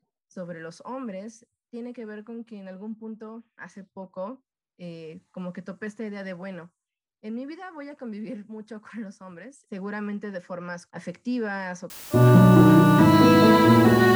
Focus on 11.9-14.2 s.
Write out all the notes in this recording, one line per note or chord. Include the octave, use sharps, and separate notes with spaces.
B2 D4
F#3
D#3
D#3
G#2 E4
B3
A3
A#2
G#3 F#4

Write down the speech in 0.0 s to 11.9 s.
sobre los hombres tiene que ver con que en algún punto hace poco eh, como que topé esta idea de bueno, en mi vida voy a convivir mucho con los hombres, seguramente de formas afectivas o